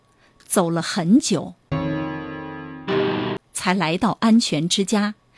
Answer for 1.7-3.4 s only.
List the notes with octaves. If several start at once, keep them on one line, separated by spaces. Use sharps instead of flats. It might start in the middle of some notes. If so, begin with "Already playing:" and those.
F2 D#3 C#5
F2 G#2 B2 D#3 G3 G4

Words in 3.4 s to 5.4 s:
才来到安全之家，